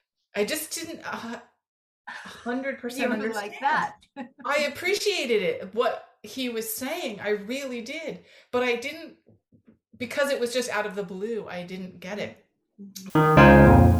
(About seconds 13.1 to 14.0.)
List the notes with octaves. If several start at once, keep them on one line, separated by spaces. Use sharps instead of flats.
D#3
C#2 D#4 C5 F5 G#5
F2 A#2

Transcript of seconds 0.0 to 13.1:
I just didn't You percent understand. like that. I appreciated it. What he was saying. I really did. But I didn't, because it was just out of the blue, I didn't get it. Mm-hmm.